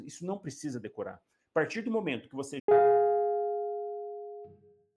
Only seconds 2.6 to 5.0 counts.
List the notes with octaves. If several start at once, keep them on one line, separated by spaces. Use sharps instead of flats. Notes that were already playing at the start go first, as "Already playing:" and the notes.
G#4 F5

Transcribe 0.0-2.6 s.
Isso não precisa decorar. A partir do momento que você